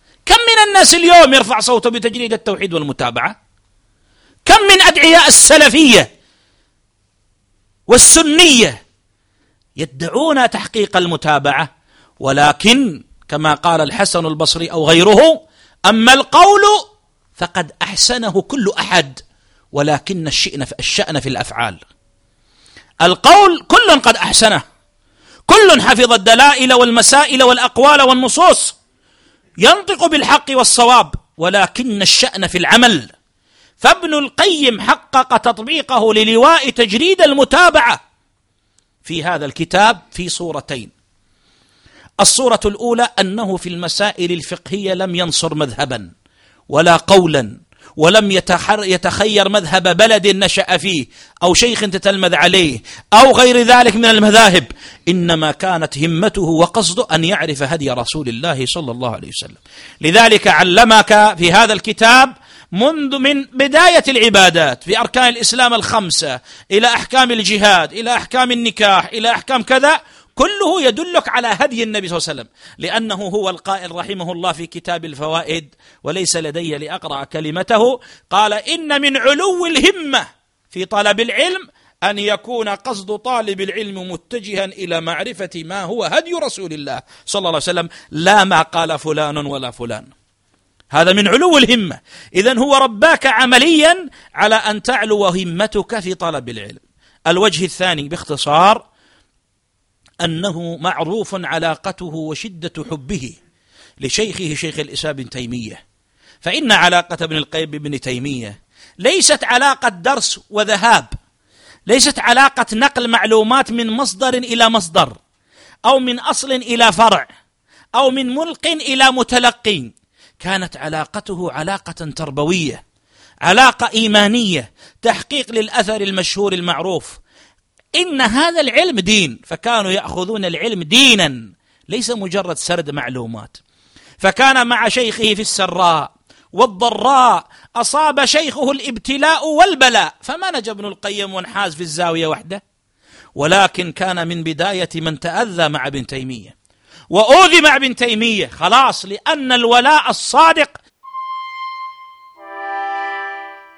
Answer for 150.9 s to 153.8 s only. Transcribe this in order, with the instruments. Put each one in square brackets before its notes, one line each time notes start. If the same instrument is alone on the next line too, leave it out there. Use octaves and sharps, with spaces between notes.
[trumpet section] C6
E4 G4 D5 G5 B5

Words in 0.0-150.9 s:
كم من الناس اليوم يرفع صوته بتجريد التوحيد والمتابعة؟ كم من أدعياء السلفية والسنية يدعون تحقيق المتابعة؟ ولكن كما قال الحسن البصري أو غيره أما القول فقد أحسنه كل أحد ولكن الشأن في, الأفعال. القول كل قد أحسنه. كل حفظ الدلائل والمسائل والأقوال والنصوص ينطق بالحق والصواب ولكن الشأن في العمل. فابن القيم حقق تطبيقه للواء تجريد المتابعة في هذا الكتاب في صورتين. الصورة الأولى أنه في المسائل الفقهية لم ينصر مذهبا ولا قولا. ولم يتخير مذهب بلد نشأ فيه أو شيخ تتلمذ عليه أو غير ذلك من المذاهب. إنما كانت همته وقصده أن يعرف هدي رسول الله صلى الله عليه وسلم. لذلك علمك في هذا الكتاب منذ من بداية العبادات في أركان الإسلام الخمسة إلى أحكام الجهاد إلى أحكام النكاح إلى أحكام كذا كله يدلك على هدي النبي صلى الله عليه وسلم. لأنه هو القائل رحمه الله في كتاب الفوائد وليس لدي لأقرأ كلمته. قال إن من علو الهمة في طلب العلم أن يكون قصد طالب العلم متجها إلى معرفة ما هو هدي رسول الله صلى الله عليه وسلم لا ما قال فلان ولا فلان. هذا من علو الهمة. إذا هو رباك عمليا على أن تعلو همتك في طلب العلم. الوجه الثاني باختصار أنه معروف علاقته وشدة حبه لشيخه شيخ الإسلام بن تيمية. فإن علاقة ابن القيم بن تيمية ليست علاقة درس وذهاب ليست علاقة نقل معلومات من مصدر إلى مصدر أو من أصل إلى فرع أو من ملق إلى متلقي كانت علاقته علاقة تربوية علاقة إيمانية تحقيق للأثر المشهور المعروف إن هذا العلم دين. فكانوا يأخذون العلم دينا ليس مجرد سرد معلومات. فكان مع شيخه في السراء والضراء أصاب شيخه الابتلاء والبلاء. فما نجا ابن القيم وانحاز في الزاوية وحده؟ ولكن كان من بداية من تأذى مع ابن تيمية. وأوذي مع ابن تيمية خلاص لأن الولاء الصادق